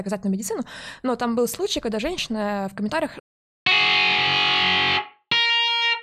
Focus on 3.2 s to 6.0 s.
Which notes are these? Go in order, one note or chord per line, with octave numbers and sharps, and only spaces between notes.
F#4 G#4
A#4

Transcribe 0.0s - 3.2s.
доказательную медицину. Но там был случай, когда женщина в комментариях,